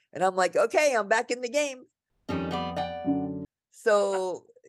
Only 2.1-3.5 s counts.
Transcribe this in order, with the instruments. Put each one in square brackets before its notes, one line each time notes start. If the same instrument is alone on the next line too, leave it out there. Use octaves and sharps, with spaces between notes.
[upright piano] F2 [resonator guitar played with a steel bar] D#3 G3 C#4
[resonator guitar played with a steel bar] G3 B3 D5
D5 F#5 G5
[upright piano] F#2 D3 D4